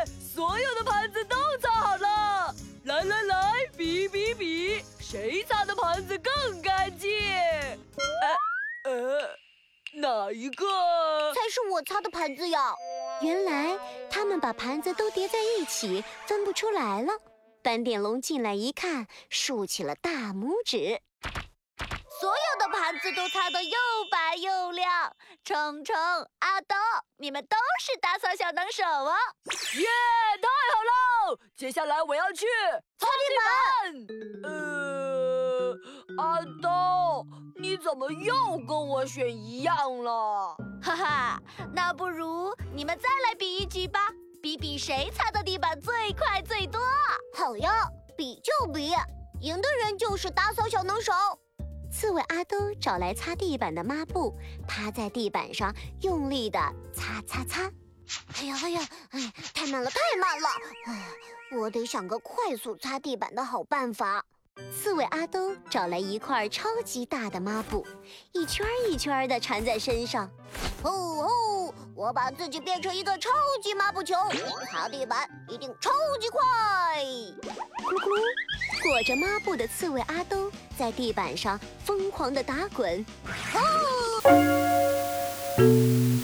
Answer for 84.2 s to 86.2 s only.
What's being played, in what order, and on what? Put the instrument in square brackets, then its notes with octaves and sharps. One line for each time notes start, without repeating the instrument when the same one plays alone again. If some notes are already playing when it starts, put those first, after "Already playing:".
[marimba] G2 D4 [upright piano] C#5 F5
[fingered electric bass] B2 [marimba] B3 F#4 A4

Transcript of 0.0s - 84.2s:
所有的盘子都擦好了，来来来，比比比，谁擦的盘子更干净？呃呃，哪一个才是我擦的盘子呀？原来他们把盘子都叠在一起，分不出来了。斑点龙进来一看，竖起了大拇指。盘子都擦得又白又亮，冲冲、阿东，你们都是打扫小能手哦！耶，太好了！接下来我要去擦地板。呃，阿东，你怎么又跟我选一样了？哈哈，那不如你们再来比一局吧，比比谁擦的地板最快最多。好呀，比就比，赢的人就是打扫小能手。刺猬阿兜找来擦地板的抹布，趴在地板上用力的擦擦擦。哎呀哎呀，哎，太慢了太慢了！哎，我得想个快速擦地板的好办法。刺猬阿兜找来一块超级大的抹布，一圈一圈的缠在身上。吼吼！我把自己变成一个超级抹布球，擦地板一定超级快。裹着抹布的刺猬阿兜。在地板上疯狂的打滚，哦，